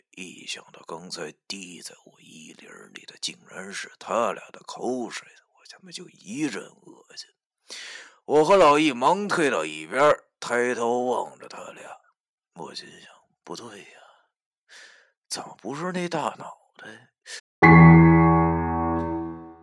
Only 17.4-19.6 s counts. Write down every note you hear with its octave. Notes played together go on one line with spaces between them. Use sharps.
E2 E3 G#5 C#6 B6 C7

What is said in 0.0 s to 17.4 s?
一想到刚才滴在我衣领里的竟然是他俩的口水，他妈就一阵恶心。我和老易忙退到一边，抬头望着他俩。我心想：不对呀，怎么不是那大脑袋？